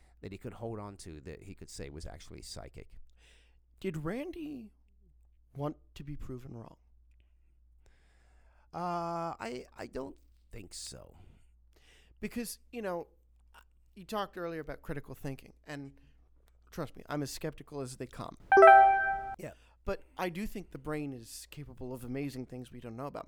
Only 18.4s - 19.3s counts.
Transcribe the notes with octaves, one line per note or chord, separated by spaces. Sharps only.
G5
G4
E5
G5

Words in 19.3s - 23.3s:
Yeah. But I do think the brain is capable of amazing things we don't know about.